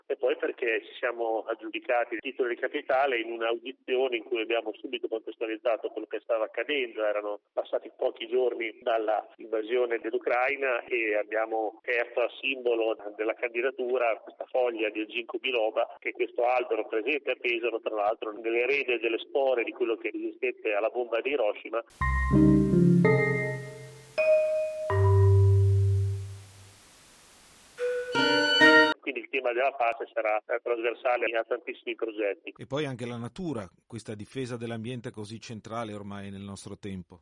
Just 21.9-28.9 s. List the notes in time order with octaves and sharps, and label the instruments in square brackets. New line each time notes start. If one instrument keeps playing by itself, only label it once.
[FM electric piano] C2 C6 A#6
C#3 G3 D#4
C#3 F3
C3 G#4 A4 D#5 A#6 C7
[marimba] D#5
G2
[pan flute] B4
[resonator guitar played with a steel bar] D4 A#4 [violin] F#6
[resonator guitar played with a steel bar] D#4 [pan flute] A#4 [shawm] A#5